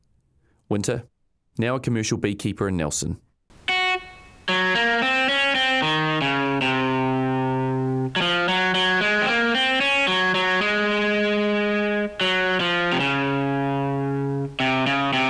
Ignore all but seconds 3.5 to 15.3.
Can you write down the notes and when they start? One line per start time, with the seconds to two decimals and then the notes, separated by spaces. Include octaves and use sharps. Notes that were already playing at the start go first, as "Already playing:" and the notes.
3.69 F#4
4.49 F#3
4.75 A#3
5.02 C4
5.29 C#4
5.55 C4
5.82 D#3
6.22 C#3
6.62 C3
8.16 F#3
8.21 F3
8.48 F#3
8.74 F#3
9.01 G#3
9.22 C4
9.28 A#3
9.55 C4
9.81 C#4
10.08 F#3
10.35 F#3
10.61 G#3
12.21 F#3
12.60 F3
12.92 C3
13.00 C#3
14.60 C3
14.87 C#3
15.13 C3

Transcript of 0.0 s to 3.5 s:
Winter, now a commercial beekeeper in Nelson,